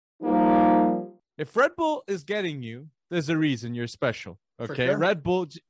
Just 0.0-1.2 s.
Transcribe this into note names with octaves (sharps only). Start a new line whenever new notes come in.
F3 G3 A#3 D#4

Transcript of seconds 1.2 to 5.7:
If Red Bull is getting you, there's a reason you're special. Okay, sure. Red Bull,